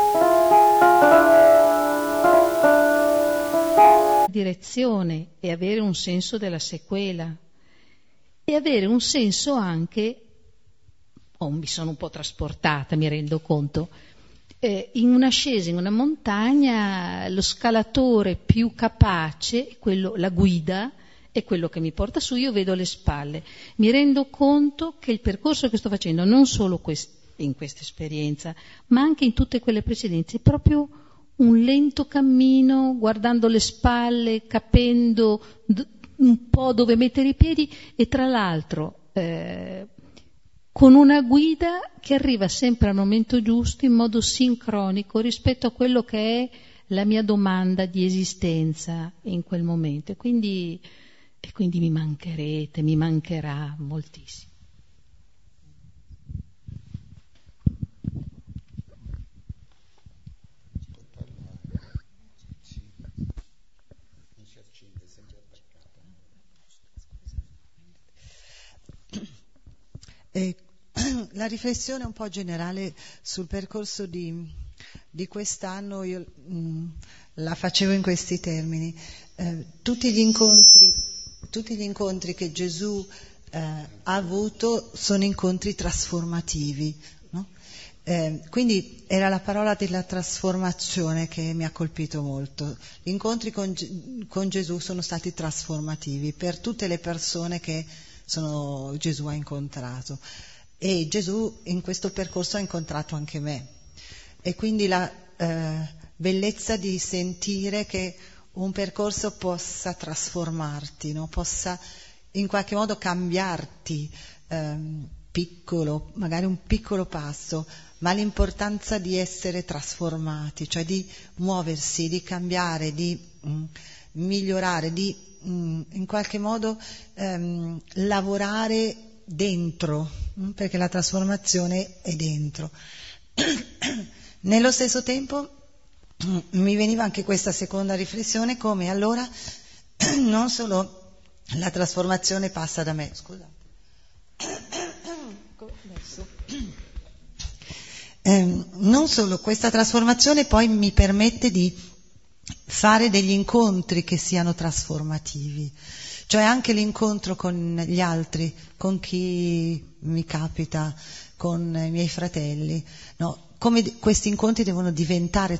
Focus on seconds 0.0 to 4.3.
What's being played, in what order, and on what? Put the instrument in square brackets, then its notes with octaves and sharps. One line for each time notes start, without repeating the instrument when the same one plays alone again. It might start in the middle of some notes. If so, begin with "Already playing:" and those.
Already playing: [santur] G#4
E4
F4
G#4
F4
D4
E4
F4
E4
D4
E4
G#4
F4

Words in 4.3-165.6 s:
direzione e avere un senso della sequela. E avere un senso anche, oh, mi sono un po' trasportata, mi rendo conto, eh, in un'ascesa in una montagna lo scalatore più capace, quello, la guida, è quello che mi porta su, io vedo le spalle. Mi rendo conto che il percorso che sto facendo, non solo quest- in questa esperienza, ma anche in tutte quelle precedenti, è proprio un lento cammino, guardando le spalle, capendo d- un po' dove mettere i piedi e tra l'altro eh, con una guida che arriva sempre al momento giusto in modo sincronico rispetto a quello che è la mia domanda di esistenza in quel momento. Quindi, e quindi mi mancherete, mi mancherà moltissimo. E la riflessione un po' generale sul percorso di, di quest'anno io mh, mm, la facevo in questi termini. Eh, tutti, gli incontri, tutti, gli incontri, che Gesù eh, ha avuto sono incontri trasformativi. No? Eh, quindi era la parola della trasformazione che mi ha colpito molto. Gli incontri con, con Gesù sono stati trasformativi per tutte le persone che sono, Gesù ha incontrato. E Gesù in questo percorso ha incontrato anche me. E quindi la eh, bellezza di sentire che un percorso possa trasformarti, no? possa in qualche modo cambiarti, ehm, piccolo, magari un piccolo passo, ma l'importanza di essere trasformati, cioè di muoversi, di cambiare, di mh, mm, migliorare, di mh, mm, in qualche modo ehm, lavorare dentro, mh, mm, perché la trasformazione è dentro. Nello stesso tempo mm, mi veniva anche questa seconda riflessione come allora non solo la trasformazione passa da me, scusate. Eh, non solo questa trasformazione poi mi permette di fare degli incontri che siano trasformativi, cioè anche l'incontro con gli altri, con chi mi capita, con i miei fratelli, no? come questi incontri devono diventare